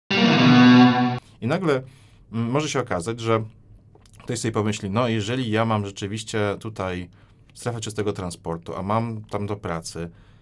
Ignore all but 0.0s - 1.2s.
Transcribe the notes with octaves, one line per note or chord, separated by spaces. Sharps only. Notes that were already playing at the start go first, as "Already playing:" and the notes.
G3
A#3
E3
D3
B2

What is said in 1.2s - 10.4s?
I nagle mm, może się okazać, że ktoś sobie pomyśli, no jeżeli ja mam rzeczywiście tutaj strefę czystego transportu, a mam tam do pracy,